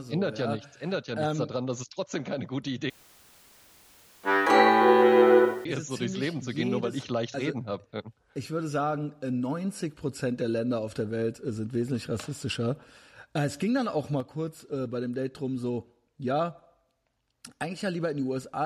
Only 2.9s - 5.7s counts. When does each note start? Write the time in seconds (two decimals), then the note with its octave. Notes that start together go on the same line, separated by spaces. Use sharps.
4.25 G2
4.46 A2 G4 B4 C#5 G#5 B5
4.81 F#4 B4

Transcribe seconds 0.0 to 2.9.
so. ändert ja, ja nichts, ändert ja nichts Ähm, daran, dass es trotzdem keine gute Idee